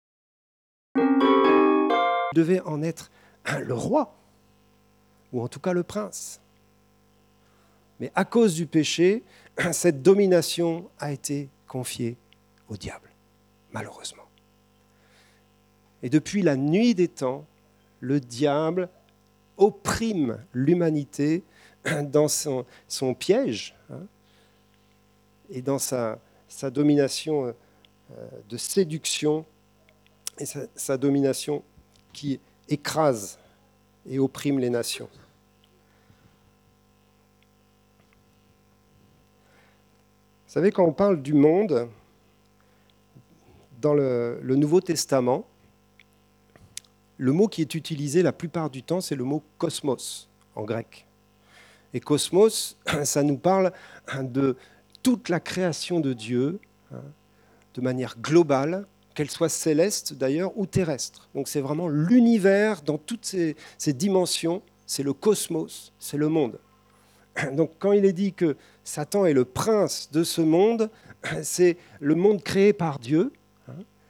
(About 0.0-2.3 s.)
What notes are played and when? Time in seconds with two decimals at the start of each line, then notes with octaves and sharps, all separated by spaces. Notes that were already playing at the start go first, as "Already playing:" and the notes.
0.95 C4 C#4 A#4
1.21 G4 A4 C5 B5 C#6
1.44 C4 D#4 G4 G#5 C#6 G#6
1.90 A#4 C5 F5 C6 D6